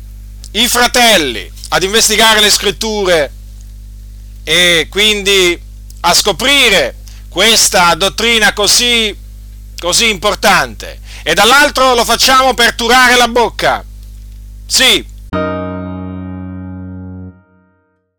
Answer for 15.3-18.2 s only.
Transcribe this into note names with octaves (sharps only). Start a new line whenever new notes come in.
F#2 D#4 A#4 D#5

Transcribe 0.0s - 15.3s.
i fratelli ad investigare le scritture e quindi a scoprire questa dottrina così, così importante e dall'altro lo facciamo per turare la bocca. Sì,